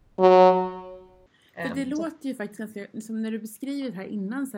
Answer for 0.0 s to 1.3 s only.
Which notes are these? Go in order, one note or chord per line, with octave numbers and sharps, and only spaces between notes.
F#3